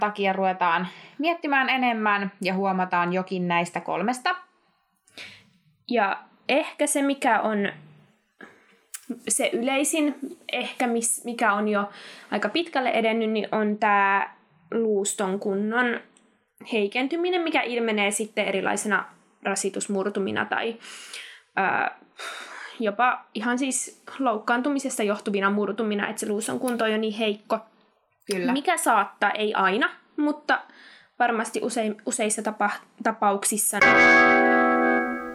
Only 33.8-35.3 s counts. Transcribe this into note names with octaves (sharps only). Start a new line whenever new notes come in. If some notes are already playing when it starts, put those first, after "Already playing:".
B3 E4 G4 C#5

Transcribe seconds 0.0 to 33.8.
takia ruvetaan miettimään enemmän ja huomataan jokin näistä kolmesta. Ja ehkä se, mikä on se yleisin, ehkä mikä on jo aika pitkälle edennyt, niin on tämä luuston kunnon heikentyminen, mikä ilmenee sitten erilaisena rasitusmurtumina tai ää, jopa ihan siis loukkaantumisesta johtuvina murtumina, että se luuston kunto on jo niin heikko. Kyllä. Mikä saattaa, ei aina, mutta varmasti usein, useissa tapa, tapauksissa